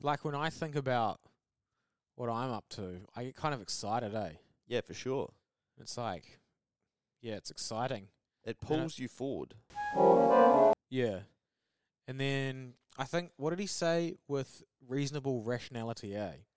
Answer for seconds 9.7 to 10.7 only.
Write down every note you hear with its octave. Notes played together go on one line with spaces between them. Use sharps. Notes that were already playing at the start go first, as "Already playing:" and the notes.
G#5
D#3 F3 G3 C#4
A#3 C#4
A#3 B3 C#4 B4 C5 D5
C#3 A3 D4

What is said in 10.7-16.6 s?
Yeah. And then I think, what did he say with reasonable rationality, eh?